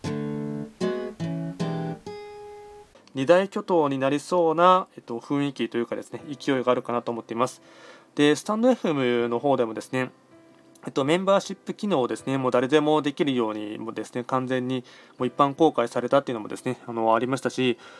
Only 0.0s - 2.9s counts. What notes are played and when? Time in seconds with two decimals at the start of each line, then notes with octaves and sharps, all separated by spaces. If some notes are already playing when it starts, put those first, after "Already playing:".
0.04 D3 E3 F3 A3
0.81 G#3 A#3 B3 F#4 G#4
1.20 C#3 E3
1.59 B2 E3 G#3 A#3 D4 G4
2.06 G#4